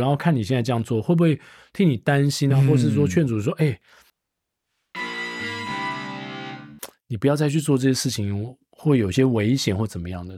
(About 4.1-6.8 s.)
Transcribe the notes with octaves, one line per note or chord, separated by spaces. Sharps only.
F3 A#3 B5
G#2 A#3
D2 C3 G3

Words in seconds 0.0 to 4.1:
然后看你现在这样做，会不会替你担心啊？或是说劝阻说，哎、嗯欸，